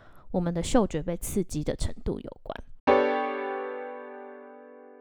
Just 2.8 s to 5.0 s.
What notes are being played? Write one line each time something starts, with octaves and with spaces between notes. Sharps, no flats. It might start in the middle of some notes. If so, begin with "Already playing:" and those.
B3 D4 G4 A4 B4 C#5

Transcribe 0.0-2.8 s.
我们的嗅觉被刺激的程度有关。